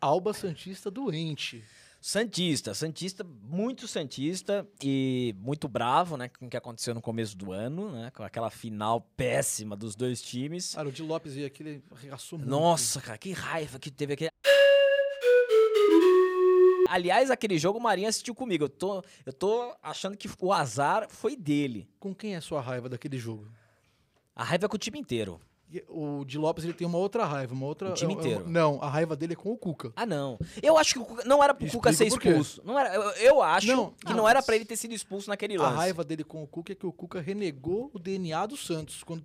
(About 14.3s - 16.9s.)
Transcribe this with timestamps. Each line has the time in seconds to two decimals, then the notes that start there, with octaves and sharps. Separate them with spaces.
14.46 C#5
15.23 B4
15.49 A4
15.74 G#4
15.90 E4
16.00 F#4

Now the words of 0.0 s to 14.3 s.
Alba Santista doente. Santista, Santista, muito Santista e muito bravo, né, com o que aconteceu no começo do ano, né, com aquela final péssima dos dois times. Cara, o Di Lopes veio aqui, ele arregaçou muito. Nossa, cara, que raiva que teve aquele.